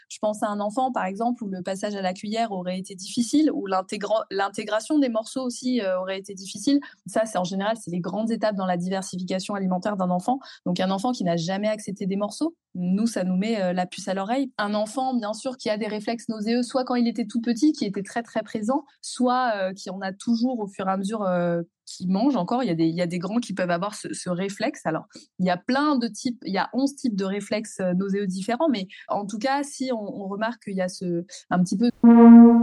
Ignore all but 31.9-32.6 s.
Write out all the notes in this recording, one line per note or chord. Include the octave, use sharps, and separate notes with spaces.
A#3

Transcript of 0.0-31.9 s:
Je pense à un enfant par exemple où le passage à la cuillère aurait été difficile, où l'intégration des morceaux aussi aurait été difficile. Ça c'est en général c'est les grandes étapes dans la diversification alimentaire d'un enfant. Donc un enfant qui n'a jamais accepté des morceaux, nous ça nous met euh, la puce à l'oreille. Un enfant bien sûr qui a des réflexes nauséeux, soit quand il était tout petit, qui était très très présent, soit euh, qui en a toujours au fur et à mesure euh, qui mangent encore. Il y a des, grands qui peuvent avoir ce, réflexe. Alors, il y a plein de types, il y a 11 types de réflexes euh, nauséeux différents, mais en tout cas, si on, remarque qu'il y a ce, un petit peu